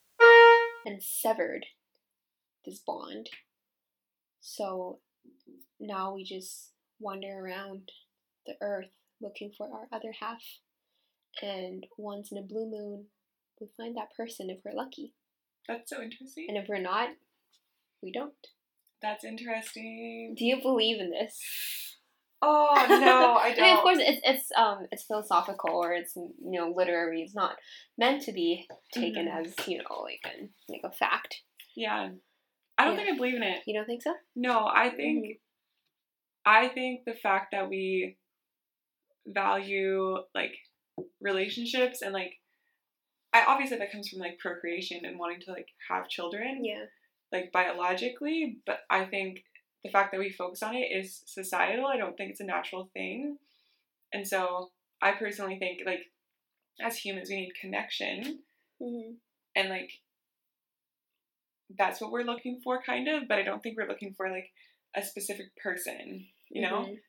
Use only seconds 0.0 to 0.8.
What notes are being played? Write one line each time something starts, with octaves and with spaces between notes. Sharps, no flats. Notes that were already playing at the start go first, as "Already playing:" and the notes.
A#4